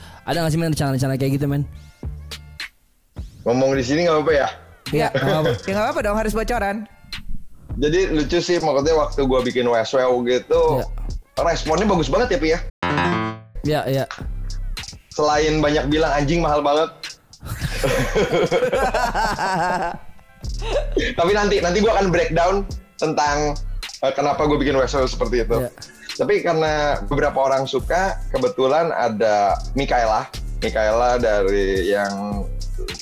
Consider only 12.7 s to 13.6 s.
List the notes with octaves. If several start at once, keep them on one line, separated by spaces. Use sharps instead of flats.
F2
D3
F2
F3
A2